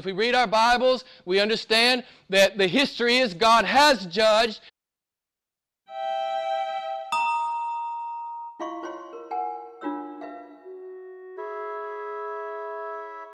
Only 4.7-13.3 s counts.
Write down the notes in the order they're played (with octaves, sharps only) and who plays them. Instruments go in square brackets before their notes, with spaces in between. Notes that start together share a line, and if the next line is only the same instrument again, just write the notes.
[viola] E5 G5
[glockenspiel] A#5 D#6
[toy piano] E4 F4 D#5 F5 C6 C#6
F4 C5 C#5 C6
A#4
A#4 F#5 G#5
D4 F4 F#4 C#5 E6
B4 E5 F5
[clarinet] F#4
[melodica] E4 C#5 E5 [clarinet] G#4